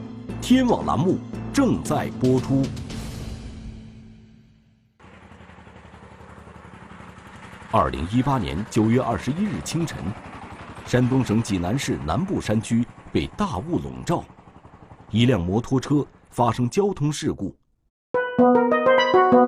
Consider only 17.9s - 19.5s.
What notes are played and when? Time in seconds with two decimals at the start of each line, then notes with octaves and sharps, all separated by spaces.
18.14 B4
18.39 B3
18.55 A#4
18.72 D#5
18.86 C5
18.98 B5
19.14 F#4
19.32 B3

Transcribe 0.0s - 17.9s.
天网栏目正在播出。二零一八年九月二十一日清晨，山东省济南市南部山区被大雾笼罩，一辆摩托车发生交通事故，